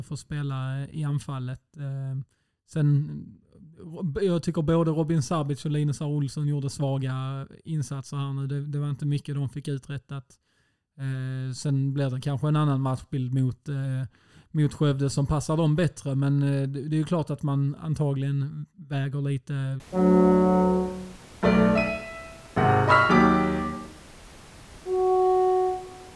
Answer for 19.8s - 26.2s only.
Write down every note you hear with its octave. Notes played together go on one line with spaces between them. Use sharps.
D2 F#3
B1 A3 D5
E5 D#7
G#1 C3 F#5
D#5 B5 C#6 E6 F6 B6
D#2 F#3 G4 D6
F#4